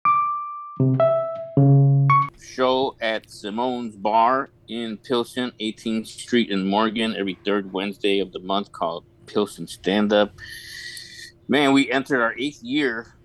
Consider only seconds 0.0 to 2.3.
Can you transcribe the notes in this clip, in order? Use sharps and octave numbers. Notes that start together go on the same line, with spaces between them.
D6
C3
E5
C#3
C#6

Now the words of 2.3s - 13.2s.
show at Simone's Bar in Pilsen, 18th Street in Morgan, every third Wednesday of the month called Pilsen Stand Up. Man, we entered our eighth year